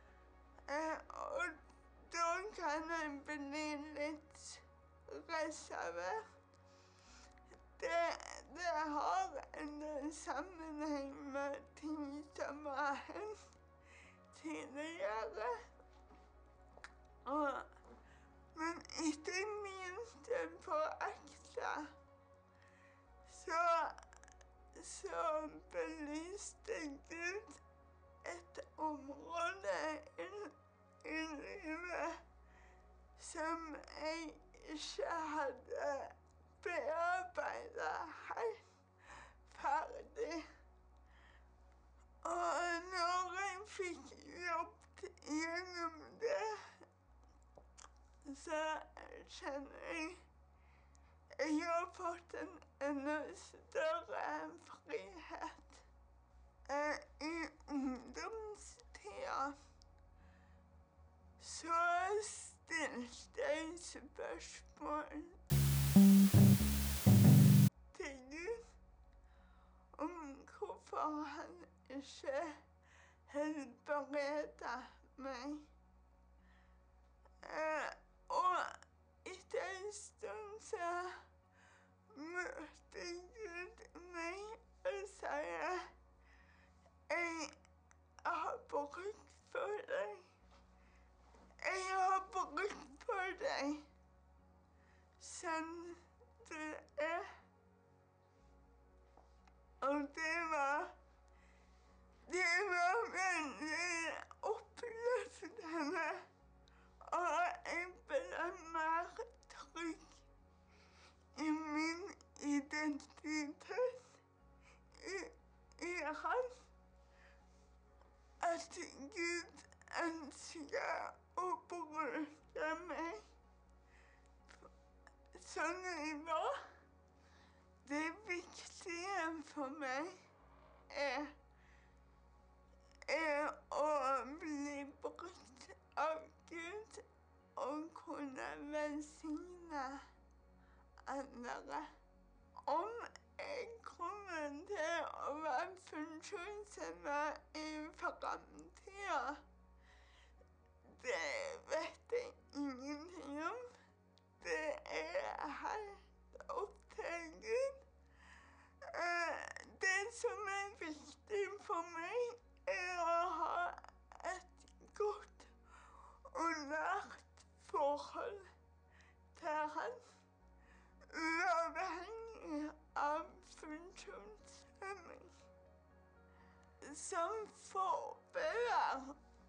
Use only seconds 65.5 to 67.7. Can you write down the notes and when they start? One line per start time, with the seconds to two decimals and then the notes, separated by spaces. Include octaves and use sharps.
65.51 C#2
65.96 G3
66.34 G#2 C3 G3
66.60 C#2
67.07 G#1 G#2 B2 G3
67.24 G#2 B2 D3 G3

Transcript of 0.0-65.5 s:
Eh, og da kan jeg bli litt reservert. Det, det har en sammenheng med ting som har hendt tidligere. Og, men ikke minst på ekte, så, så belyste Gud et område i, livet som jeg ikke hadde bearbeida helt ferdig. Og når jeg fikk jobbet gjennom det, så kjenner jeg jeg har fått en enda større frihet. Eh, I ungdomstida så stilte jeg spørsmål